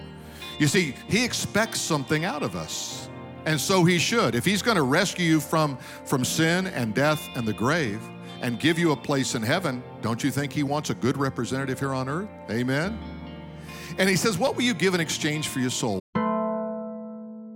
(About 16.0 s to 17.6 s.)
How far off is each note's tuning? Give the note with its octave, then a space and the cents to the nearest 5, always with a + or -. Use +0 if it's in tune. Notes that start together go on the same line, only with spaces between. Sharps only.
A3 +0 B4 +5 C6 +0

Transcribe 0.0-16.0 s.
You see, He expects something out of us. And so He should. If He's going to rescue you from, from sin and death and the grave, and give you a place in heaven, don't you think He wants a good representative here on earth? Amen. And He says, What will you give in exchange for your soul?